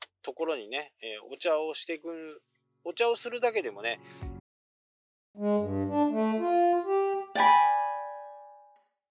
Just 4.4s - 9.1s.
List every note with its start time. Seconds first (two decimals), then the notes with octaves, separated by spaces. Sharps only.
5.37 G#3
5.57 G2
5.88 D4
6.10 A3
6.39 F4
6.85 G4
7.35 D5 G5 G#5 B5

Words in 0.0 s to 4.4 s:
ところにね、え、お茶をしていくお茶をするだけでもね